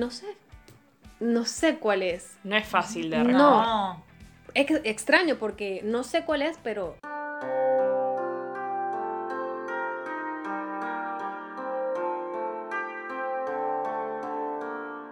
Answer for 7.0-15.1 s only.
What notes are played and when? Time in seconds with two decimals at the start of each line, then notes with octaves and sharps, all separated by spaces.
7.03 D4
7.41 C3
7.78 G3
8.17 F4
8.55 G4
8.93 A3
9.30 C4
9.68 A#4
10.06 D#4
10.44 G3
10.82 A#3
11.19 G3
11.57 C4
11.95 F3
12.34 A3
12.71 G4
13.09 C4
13.47 D3
13.85 A3
14.23 D3
14.61 A#3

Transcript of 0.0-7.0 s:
no sé. No sé cuál es. No es fácil de No. recordar. No. Es extraño porque no sé cuál es, pero